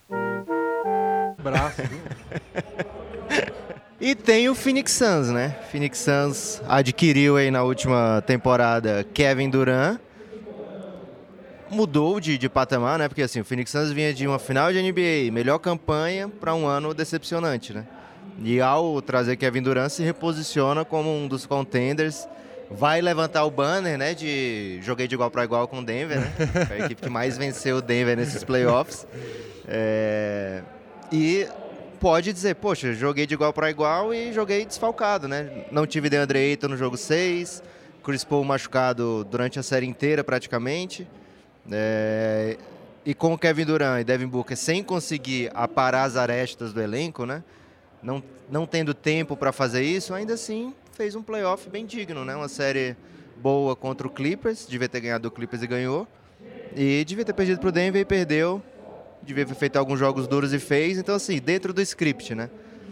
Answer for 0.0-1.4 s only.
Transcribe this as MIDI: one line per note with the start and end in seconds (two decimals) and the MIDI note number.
0.11 0.38 46
0.11 0.38 55
0.11 0.38 70
0.48 0.79 64
0.48 0.79 70
0.84 1.28 55
0.84 1.28 69
0.84 1.28 79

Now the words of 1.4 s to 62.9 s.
braço. E tem o Phoenix Suns, né? Phoenix Suns adquiriu aí na última temporada Kevin Durant. Mudou de, de patamar, né? Porque assim, o Phoenix Suns vinha de uma final de NBA, melhor campanha para um ano decepcionante, né? E ao trazer Kevin Durant se reposiciona como um dos contenders. Vai levantar o banner, né? De joguei de igual para igual com o Denver, né? A equipe que mais venceu o Denver nesses playoffs. É, E pode dizer, poxa, joguei de igual para igual e joguei desfalcado, né? Não tive DeAndre Ayton no jogo 6, Chris Paul machucado durante a série inteira praticamente. É, E com o Kevin Durant e Devin Booker sem conseguir aparar as arestas do elenco, né? Não, não tendo tempo para fazer isso, ainda assim fez um playoff bem digno, né? Uma série boa contra o Clippers, devia ter ganhado o Clippers e ganhou. E devia ter perdido para o Denver e perdeu. Devia ter feito alguns jogos duros e fez. Então, assim, dentro do script, né?